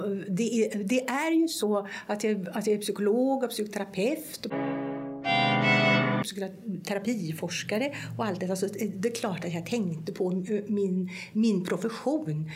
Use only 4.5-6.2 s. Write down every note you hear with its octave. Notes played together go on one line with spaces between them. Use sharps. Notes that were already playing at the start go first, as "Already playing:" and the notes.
Already playing: C#3 E3 G#3
C3 D#3 G#3 B3 D4 F5 G5
E5 F#5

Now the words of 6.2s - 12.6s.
psykoterapiforskare och allt det. Alltså, det är klart att jag tänkte på min, min profession.